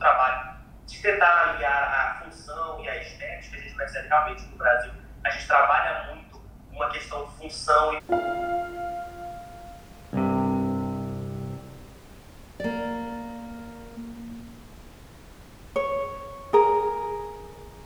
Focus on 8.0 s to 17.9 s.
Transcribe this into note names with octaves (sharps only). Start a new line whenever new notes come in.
F4 F5
C2 G2 C3
A#3 D5
C#5
G#4 A#4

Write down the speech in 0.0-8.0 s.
trabalho de tentar aliar a função e a estética, a gente percebe realmente no Brasil a gente trabalha muito uma questão de função e